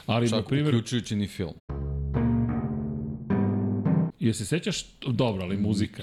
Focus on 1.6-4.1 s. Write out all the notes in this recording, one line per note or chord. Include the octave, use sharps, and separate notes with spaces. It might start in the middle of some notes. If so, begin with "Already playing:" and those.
C#2
C#2 A#2 G#3 A#3
F1 D2
G#2 B2 G3
D3 E3 G3 C4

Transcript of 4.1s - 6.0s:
je se sećaš, dobro, ali muzika.